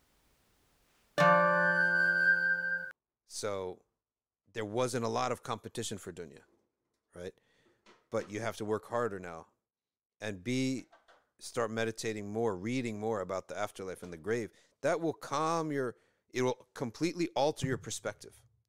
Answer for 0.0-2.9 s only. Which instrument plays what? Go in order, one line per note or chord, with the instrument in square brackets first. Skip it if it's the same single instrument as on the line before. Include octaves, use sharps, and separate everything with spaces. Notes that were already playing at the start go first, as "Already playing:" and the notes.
[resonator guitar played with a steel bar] F3 D5 [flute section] F#6 G6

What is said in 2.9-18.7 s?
So there wasn't a lot of competition for dunya, right? But you have to work harder now and B, start meditating more, reading more about the afterlife and the grave. That will calm your it will completely alter your perspective.